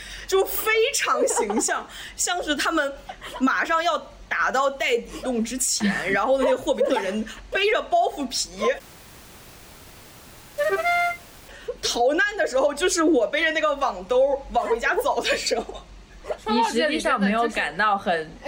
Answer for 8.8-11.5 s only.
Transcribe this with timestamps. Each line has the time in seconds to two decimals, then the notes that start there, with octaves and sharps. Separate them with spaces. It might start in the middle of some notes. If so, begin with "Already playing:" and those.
10.58 D5
10.64 D#5
10.71 G4
10.77 E5
10.83 F5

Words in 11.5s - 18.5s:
逃难的时候，就是我背着那个网兜往回家走的时候。你实际上没有感到很